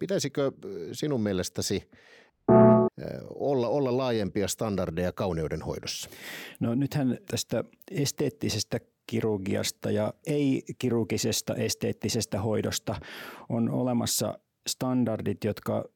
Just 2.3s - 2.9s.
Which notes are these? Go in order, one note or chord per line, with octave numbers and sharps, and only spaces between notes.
B2 F#3 A3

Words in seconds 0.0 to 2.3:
pitäisikö sinun mielestäsi